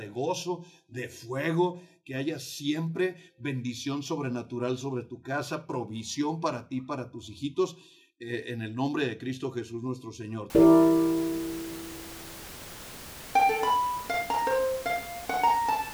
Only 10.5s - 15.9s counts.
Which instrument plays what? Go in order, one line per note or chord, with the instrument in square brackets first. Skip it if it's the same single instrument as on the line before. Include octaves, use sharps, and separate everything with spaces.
[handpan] E4 G4 A#4 D5
[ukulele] G5
A4
B5
F5
A#5
C5
F5
F#5
A#5
A5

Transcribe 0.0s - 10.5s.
de gozo, de fuego, que haya siempre bendición sobrenatural sobre tu casa, provisión para ti, para tus hijitos, eh, en el nombre de Cristo Jesús nuestro Señor.